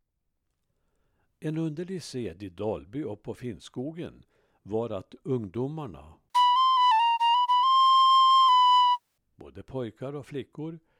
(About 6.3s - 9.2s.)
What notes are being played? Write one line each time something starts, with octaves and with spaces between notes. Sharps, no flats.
B5
C6
B5
A5
A#5
A#5
B5
B5
C6
B5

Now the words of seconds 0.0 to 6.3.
En underlig sed i Dalby och på Finnskogen var att ungdomarna,